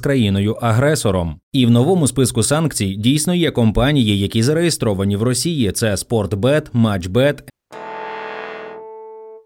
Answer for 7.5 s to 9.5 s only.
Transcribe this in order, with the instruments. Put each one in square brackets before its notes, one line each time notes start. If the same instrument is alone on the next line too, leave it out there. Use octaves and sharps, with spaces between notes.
[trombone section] B1 E2 G#3 [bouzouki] A3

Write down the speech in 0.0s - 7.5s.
країною-агресором. І в новому списку санкцій дійсно є компанії, які зареєстровані в Росії: це Sportbet, Matchbet,